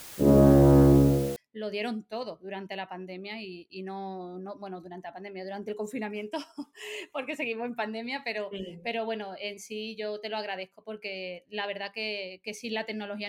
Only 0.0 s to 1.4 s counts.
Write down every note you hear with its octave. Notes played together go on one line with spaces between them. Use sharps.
C#2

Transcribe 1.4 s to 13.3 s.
lo dieron todo durante la pandemia y, y no, no, bueno, durante la pandemia, durante el confinamiento, porque seguimos en pandemia, pero, pero bueno, en sí yo te lo agradezco porque la verdad que, sin la tecnología